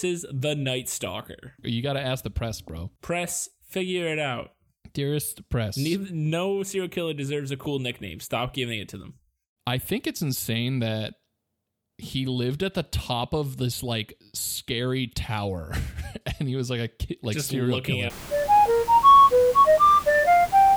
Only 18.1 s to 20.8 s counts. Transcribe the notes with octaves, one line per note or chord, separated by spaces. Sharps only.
D5
G#5
A#4
A#5
C#6
B4
C#6
D#5
D6
D5
F5
G5